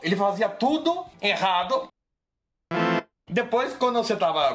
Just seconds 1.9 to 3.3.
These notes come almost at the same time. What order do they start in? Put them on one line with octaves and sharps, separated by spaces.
E3 F3 A3 C4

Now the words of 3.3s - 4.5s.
Depois, quando você tava.